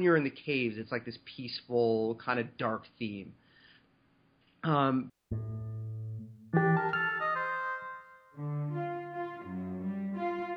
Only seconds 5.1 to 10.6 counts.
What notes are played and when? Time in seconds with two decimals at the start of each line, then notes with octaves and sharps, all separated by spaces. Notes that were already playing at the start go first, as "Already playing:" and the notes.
5.32 A2
6.54 E3 D4 G4
6.77 A#4 A5
6.93 A4 F6
7.20 D#5
7.35 C5
8.36 D3
8.75 F4
9.13 F4
9.46 F#2
9.83 G3
10.16 F4